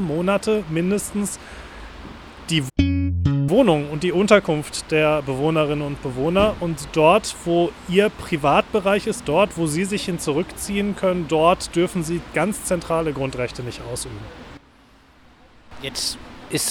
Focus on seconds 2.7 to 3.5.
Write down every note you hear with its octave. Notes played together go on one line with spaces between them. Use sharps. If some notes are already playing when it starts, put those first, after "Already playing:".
F2 C#4
C#3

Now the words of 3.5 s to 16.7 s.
Wohnung und die Unterkunft der Bewohnerinnen und Bewohner. Und dort, wo ihr Privatbereich ist, dort, wo sie sich hin zurückziehen können, dort dürfen sie ganz zentrale Grundrechte nicht ausüben. Jetzt ist